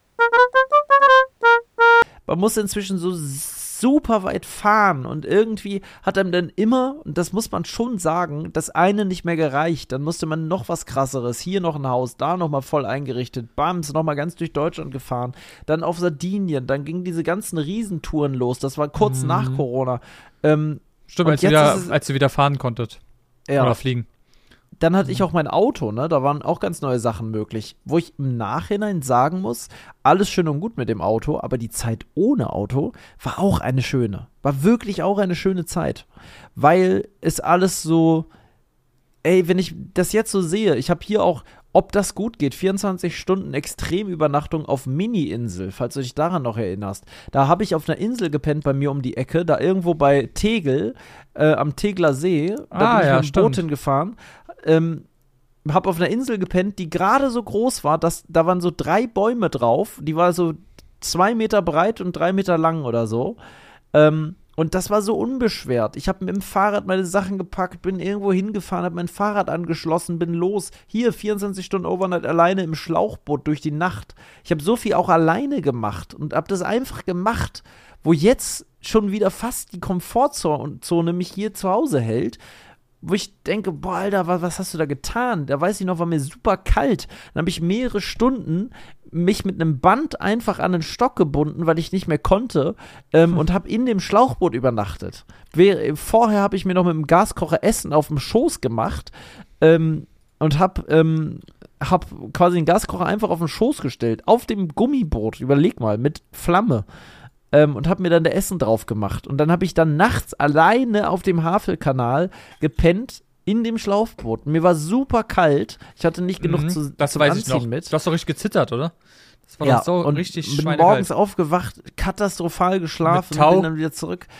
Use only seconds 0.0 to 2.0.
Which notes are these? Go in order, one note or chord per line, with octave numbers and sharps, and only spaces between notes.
A#4
A#4
B4
C5
D5
C#5
C#5
C5
A#4
A#4